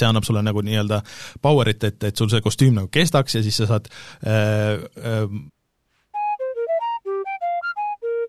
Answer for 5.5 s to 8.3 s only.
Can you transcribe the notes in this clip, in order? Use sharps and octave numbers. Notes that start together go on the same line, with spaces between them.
G#5
C5
A#4
E5
A#5
G4
G5
F5
F6
G#5
A#4